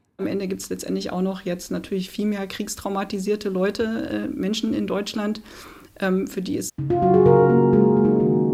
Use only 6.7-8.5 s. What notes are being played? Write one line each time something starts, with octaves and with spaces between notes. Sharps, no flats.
C#3 D#4
F4
F#3 F#4
G#4
C#3 A#4
A#3
G#3 G#4
G#3
D#4
D#3 F#4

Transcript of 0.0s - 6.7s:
Am Ende gibt es letztendlich auch noch jetzt natürlich viel mehr kriegstraumatisierte Leute, äh, Menschen in Deutschland, ähm, für die ist